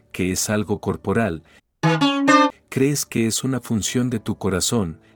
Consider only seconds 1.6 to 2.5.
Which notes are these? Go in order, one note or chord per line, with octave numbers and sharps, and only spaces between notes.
D#3
C#4
D4 C5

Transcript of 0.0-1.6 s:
que es algo corporal,